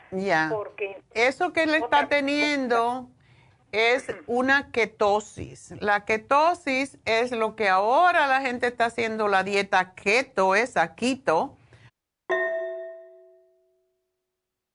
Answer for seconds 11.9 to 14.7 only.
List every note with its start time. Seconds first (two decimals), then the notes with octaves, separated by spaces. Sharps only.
12.30 F#4 E5